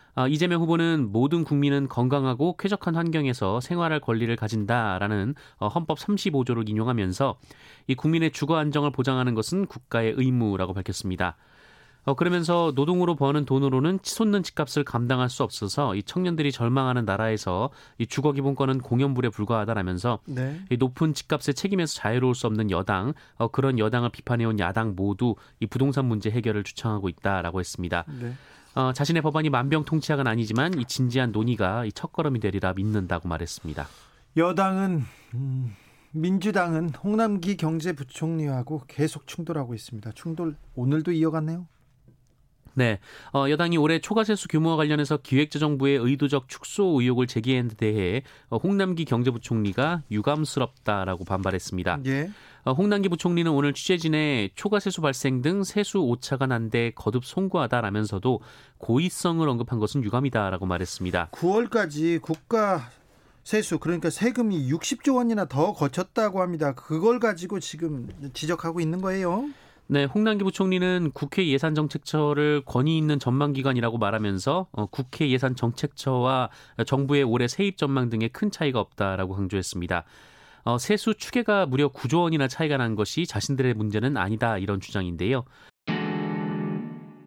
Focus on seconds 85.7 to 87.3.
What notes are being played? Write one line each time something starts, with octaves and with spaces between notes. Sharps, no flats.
D3 E3 G#3 A#3 F#4 A4